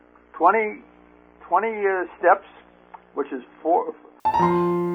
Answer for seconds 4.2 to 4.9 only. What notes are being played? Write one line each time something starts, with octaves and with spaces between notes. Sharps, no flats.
A5
A#5
F3 C6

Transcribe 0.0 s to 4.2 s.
20, 20 uh, steps, which is four,